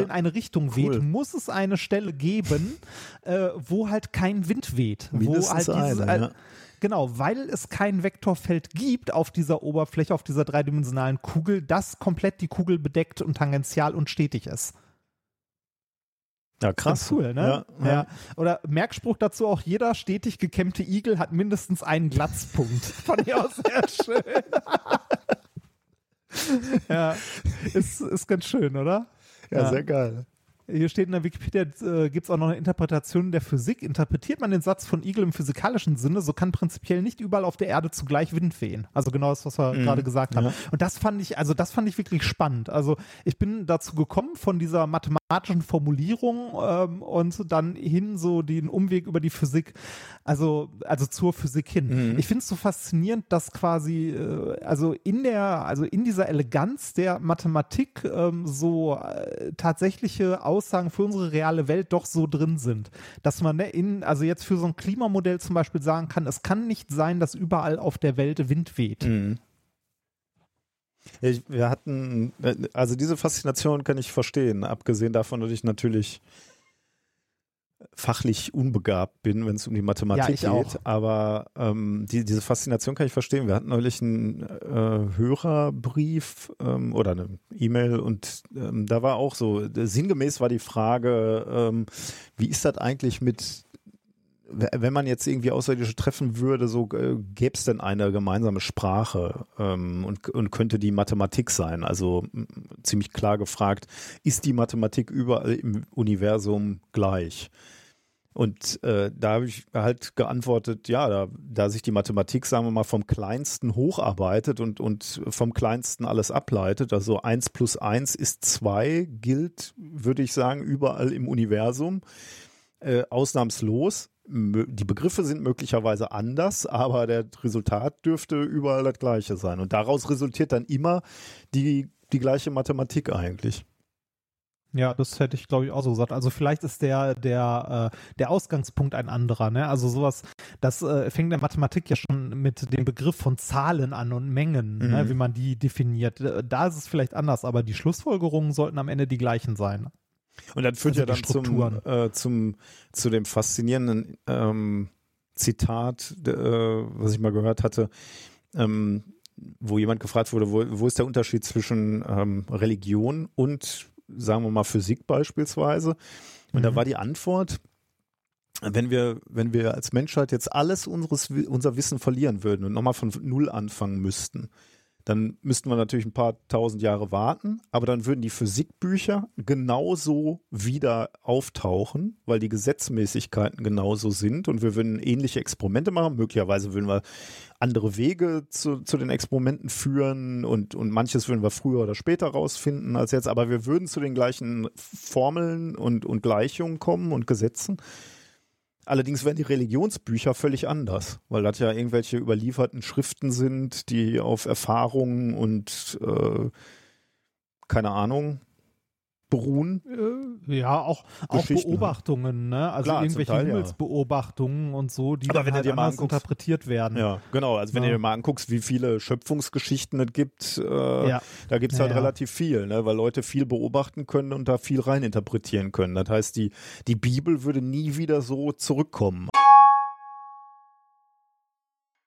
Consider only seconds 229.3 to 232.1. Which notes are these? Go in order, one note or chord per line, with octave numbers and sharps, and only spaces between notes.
G#5 C#6